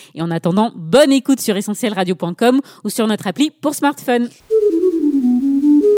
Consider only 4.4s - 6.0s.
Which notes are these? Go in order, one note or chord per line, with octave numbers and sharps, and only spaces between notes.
A4
G#4
E4
F#4
E4
D4
C#4
B3
C#4
D4
G#4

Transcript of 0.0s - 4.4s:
Et en attendant, bonne écoute sur essentielradio.com ou sur notre appli pour smartphone.